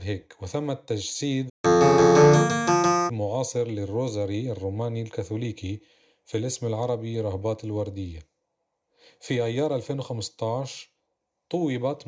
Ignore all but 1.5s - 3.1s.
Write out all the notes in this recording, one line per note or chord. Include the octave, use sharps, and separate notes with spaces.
F2
C#3
F2
D3
A#3
A#3
F3
F3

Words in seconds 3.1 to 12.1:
معاصر للروزاري الروماني الكاثوليكي في الاسم العربي رهبات الوردية. في أيار 2015 طوبت